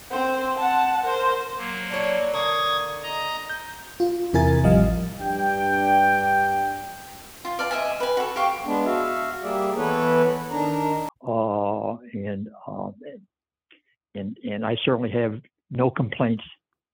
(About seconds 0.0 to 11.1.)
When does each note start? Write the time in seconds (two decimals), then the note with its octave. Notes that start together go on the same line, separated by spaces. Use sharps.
0.11 C4 C5
0.57 F#5 A5
1.04 A#4 C5
1.57 F#3 A#3
1.90 D4 E4 C#5
2.34 D3 A#3 C#6 D#6 G#6
3.03 D#5 A#5 D#6
3.50 G6
4.00 F4
4.33 E2 C3 E4 A#4 G#5 A6
4.63 A1 F3 G3 D#5 F5
5.19 G2 D4 G4 G5
7.45 F4
7.59 D5 F5 A5
7.71 D#5 E5 G#5
8.00 B4 G#5
8.17 F#4 A4
8.36 G4 F5 C#6 D6
8.66 G#3 B3 D4
8.86 F#4 E5 F5
9.43 G3 A#3 G#4 D5 E5
9.77 E3 B3 E4 A4 B4 C#5
10.51 D#3 D4 A#5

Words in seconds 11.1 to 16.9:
uh, and um, and and I certainly have no complaints